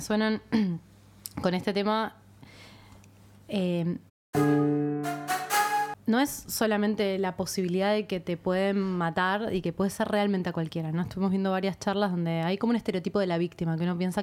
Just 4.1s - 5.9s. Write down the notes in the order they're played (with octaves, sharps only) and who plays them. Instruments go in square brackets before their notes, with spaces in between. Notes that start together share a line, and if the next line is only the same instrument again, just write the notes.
[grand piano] D3 [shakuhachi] G#4
[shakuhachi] F5
F#5
G#5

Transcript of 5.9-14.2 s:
no es solamente la posibilidad de que te pueden matar y que puede ser realmente a cualquiera, ¿no? Estuvimos viendo varias charlas donde hay como un estereotipo de la víctima, que uno piensa